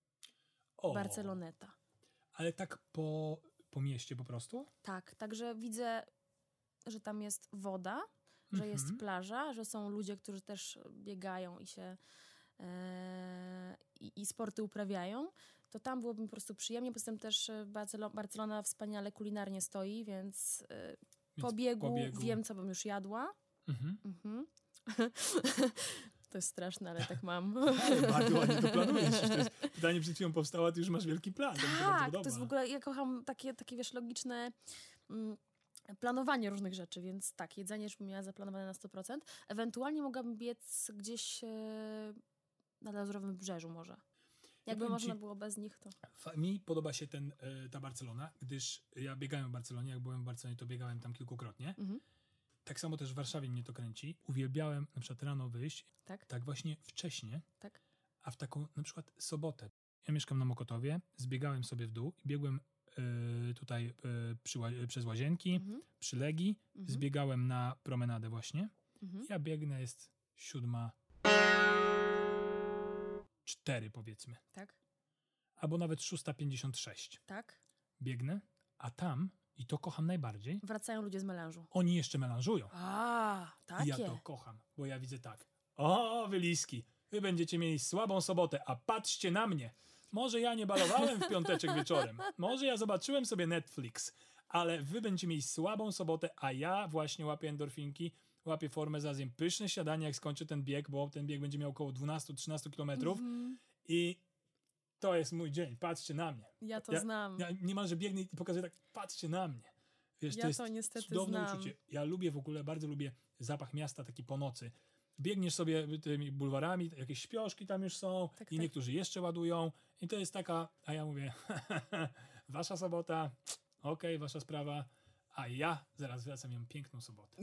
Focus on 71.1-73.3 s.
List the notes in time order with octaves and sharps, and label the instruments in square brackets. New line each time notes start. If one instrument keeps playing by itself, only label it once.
[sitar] F#3 G#3